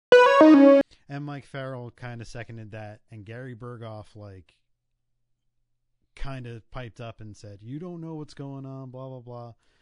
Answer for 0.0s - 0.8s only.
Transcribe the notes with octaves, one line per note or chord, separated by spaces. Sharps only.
B4
C#5
D#4
C#4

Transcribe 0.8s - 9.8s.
And Mike Farrell kind of seconded that, and Gary Burghoff like kind of piped up and said, "You don't know what's going on," blah blah blah.